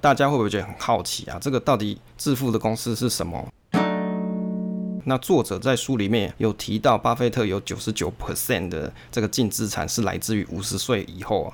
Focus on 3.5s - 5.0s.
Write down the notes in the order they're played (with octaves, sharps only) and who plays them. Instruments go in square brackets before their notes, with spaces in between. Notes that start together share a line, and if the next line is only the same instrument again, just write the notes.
[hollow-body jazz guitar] F#3 A3 D4 D#4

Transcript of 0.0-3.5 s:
大家会不会觉得很好奇啊？这个到底致富的公式是什么？